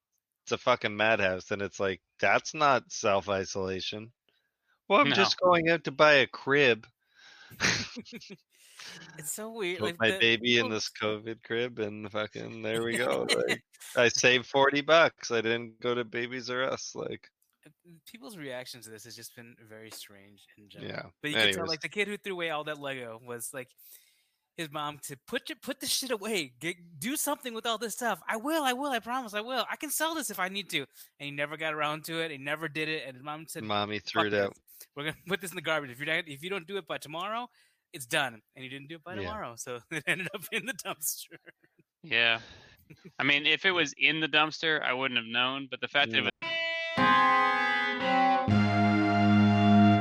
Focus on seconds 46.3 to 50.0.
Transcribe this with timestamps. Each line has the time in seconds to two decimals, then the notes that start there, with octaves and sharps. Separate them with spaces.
46.43 E4
46.97 B3 C4 G#4 C5
48.01 F#3 C4 B5
48.48 G#2 F5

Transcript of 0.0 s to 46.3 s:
It's a fucking madhouse, and it's like that's not self isolation. Well, I'm No. just going out to buy a crib. It's so weird. Put like my the- baby in this COVID crib, and fucking there we go. Like, I saved forty bucks. I didn't go to Babies R Us. Like, uh, uh, people's reaction to this has just been very strange in general. yeah. But you can tell, like the kid who threw away all that Lego was like his mom to put your, put this shit away. Get, do something with all this stuff. I will. I will. I promise. I will. I can sell this if I need to. And he never got around to it. He never did it. And his mom said, Mommy threw it out. We're gonna put this in the garbage. If you're not, if you don't do it by tomorrow, it's done." And he didn't do it by Yeah. tomorrow, so it ended up in the dumpster. Yeah. I mean, if it was in the dumpster, I wouldn't have known. But the fact that it No.